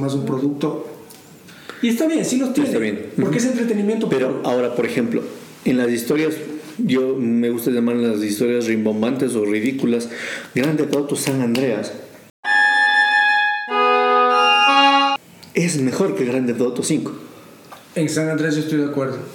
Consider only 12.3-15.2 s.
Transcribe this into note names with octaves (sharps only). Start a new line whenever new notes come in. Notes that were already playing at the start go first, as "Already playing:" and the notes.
G#5 A6
B3 G#4
G#5 D#6 F6
C#4